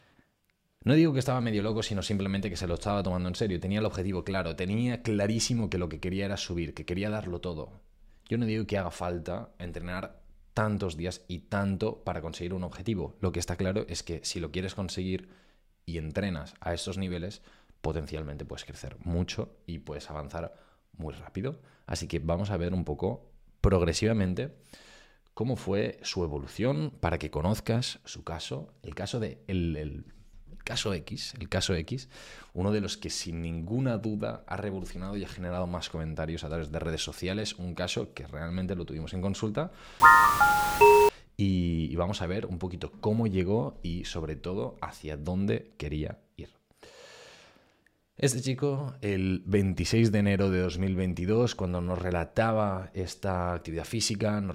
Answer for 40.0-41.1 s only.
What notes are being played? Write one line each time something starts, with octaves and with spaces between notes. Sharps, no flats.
A#5 C6 D#6 F6 A6 A#6
D6
G#5 F6
G#4 A#5 E7